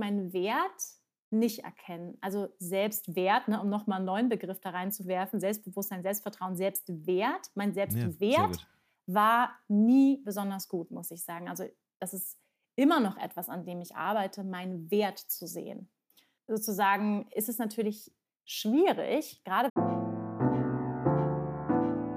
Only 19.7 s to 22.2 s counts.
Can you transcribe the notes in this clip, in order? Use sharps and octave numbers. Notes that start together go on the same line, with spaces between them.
A2 F3 B3 F4
C2 B2 A3 D4
D2 D3 F3 C4
A2 E3 B3 D4